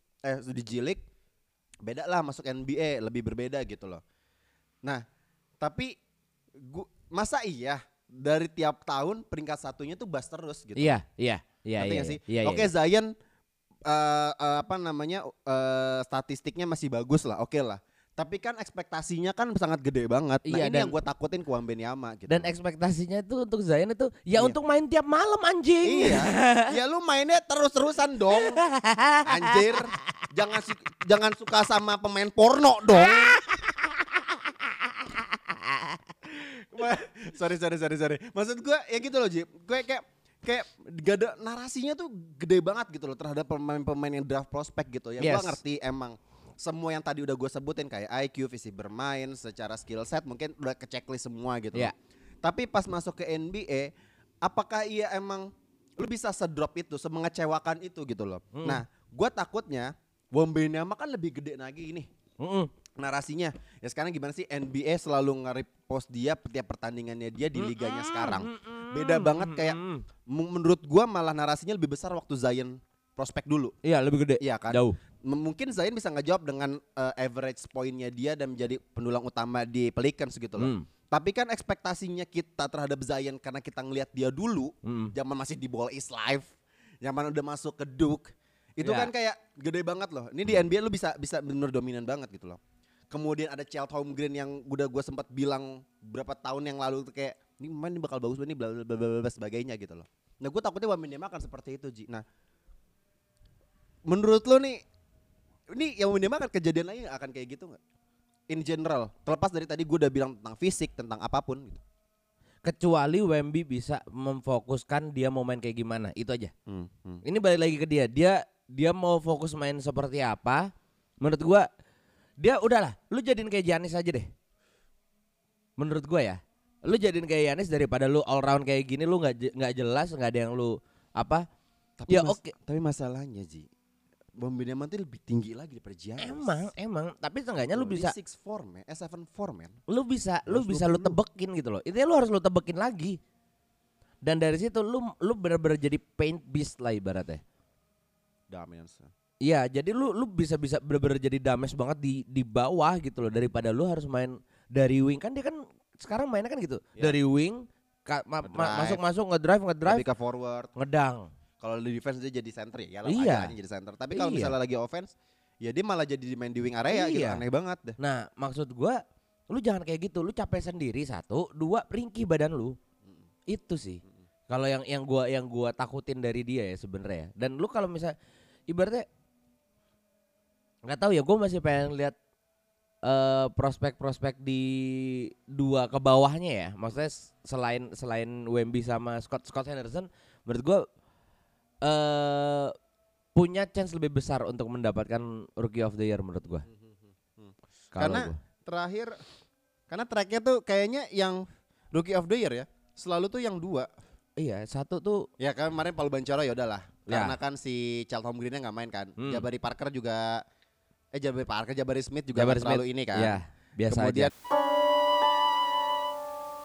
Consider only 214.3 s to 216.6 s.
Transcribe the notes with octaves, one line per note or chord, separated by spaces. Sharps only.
C#4 D4 B5 C#6
A5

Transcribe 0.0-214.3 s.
eh di G-League beda lah masuk NBA lebih berbeda gitu loh. Nah tapi gua, masa iya dari tiap tahun peringkat satunya tuh bas terus gitu. Iya, iya, iya, iya. sih? iya, iya, Oke iya. Zion eh, eh, apa namanya eh, statistiknya masih bagus lah, oke lah. Tapi kan ekspektasinya kan sangat gede banget. Nah Iya, ini dan- yang gue takutin ke Wembenyama gitu. Dan ekspektasinya itu untuk Zion itu ya Iya. untuk main tiap malam anjing. Iya, ya lu mainnya terus-terusan dong, anjir. Jangan jangan suka sama pemain porno dong. Wah, sorry sorry sorry sorry. Maksud gue ya gitu loh Ji. Gue kayak kayak gak ada narasinya tuh gede banget gitu loh terhadap pemain-pemain yang draft prospek gitu ya. Yes. Gue ngerti emang semua yang tadi udah gue sebutin kayak IQ, visi bermain, secara skill set mungkin udah ke checklist semua gitu. Iya. loh. Tapi pas masuk ke NBA, apakah ia emang lu bisa sedrop itu, semengecewakan itu gitu loh. Hmm. Nah, gue takutnya Wembenyama kan lebih gede lagi ini Mm-mm. Narasinya. Ya sekarang gimana sih NBA selalu nge-repost dia setiap pertandingannya dia di liganya sekarang. Beda banget kayak menurut gua malah narasinya lebih besar waktu Zion prospek dulu. Iya, lebih gede. Iya kan? Jauh. M- mungkin Zion bisa ngejawab dengan uh, average poinnya dia dan menjadi pendulang utama di Pelicans gitu loh. Hmm. Tapi kan ekspektasinya kita terhadap Zion karena kita ngelihat dia dulu, Hmm. zaman masih di Ball is Life, zaman udah masuk ke Duke, itu Ya. kan kayak gede banget loh. Ini di NBA lu bisa bisa bener dominan banget gitu loh. Kemudian ada Cheltenham Green yang udah gue sempat bilang berapa tahun yang lalu tuh kayak ini main ini bakal bagus banget nih bla bla bla sebagainya gitu loh. Nah gue takutnya Wembanyama akan seperti itu Ji. Nah menurut lo nih ini yang Wembanyama akan kejadian lagi nggak akan kayak gitu nggak? In general, terlepas dari tadi gue udah bilang tentang fisik, tentang apa pun gitu. Kecuali Wemby bisa memfokuskan dia mau main kayak gimana, itu aja. Hmm, hmm. Ini balik lagi ke dia. Dia dia mau fokus main seperti apa? Menurut gua dia udahlah, lu jadiin kayak Giannis aja deh. Menurut gua ya. Lu jadiin kayak Giannis daripada lu all round kayak gini lu nggak nggak jelas, nggak ada yang lu apa? Tapi ya mas- oke. Tapi masalahnya Ji, Wembanyama tuh lebih tinggi lagi daripada Giannis. Emang, emang, tapi seenggaknya lu bisa 6'4 man, eh 7'4 man. lu bisa lu bisa lu 220. tebekin gitu loh. Itu lu harus lu tebekin lagi. Dan dari situ lu lu bener-bener jadi paint beast lah ibaratnya. Dominance. Iya, jadi lu lu bisa bisa bener-bener jadi dames banget di di bawah gitu loh daripada lu harus main dari wing kan dia kan sekarang mainnya kan gitu. Iya. Dari wing ka- ma- ma- Ngedrive. masuk-masuk ngedrive ngedrive ke forward. ngedang. Kalau di defense dia jadi center ya, iyalah Iya. jadi center. Tapi kalau Iya. misalnya lagi offense, ya dia malah jadi main di wing area gitu. Iya. Aneh banget deh. Nah, maksud gua lu jangan kayak gitu. Lu capek sendiri satu, dua ringkih badan lu. Itu sih. Kalau yang yang gua yang gua takutin dari dia ya sebenarnya. Dan lu kalau misal ibaratnya nggak tahu ya, gua masih pengen lihat eh, prospek-prospek di dua ke bawahnya ya. Maksudnya selain selain Wemby sama Scott Scott Henderson, menurut gua eh punya chance lebih besar untuk mendapatkan Rookie of the Year menurut. Kalau Karena gua. terakhir karena tracknya tuh kayaknya yang rookie of the year ya. Selalu tuh yang dua. Iya, satu tuh Ya kan kemarin Paul Bancaro ya udahlah. Ya. Karena kan si Charlton Greennya nggak main kan. Hmm. Jabari Parker juga eh Jabari Parker, Jabari Smith juga Jabari nggak terlalu Smith, ini kan. ya, biasa Kemudian